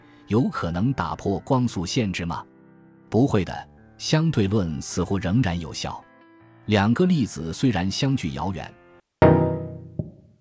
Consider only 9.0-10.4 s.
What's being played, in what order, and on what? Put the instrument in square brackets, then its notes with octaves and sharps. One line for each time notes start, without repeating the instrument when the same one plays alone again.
[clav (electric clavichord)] F#2 B2 D#3 E3 D#4 A#4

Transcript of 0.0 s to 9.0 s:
有可能打破光速限制吗？不会的，相对论似乎仍然有效。两个粒子虽然相距遥远，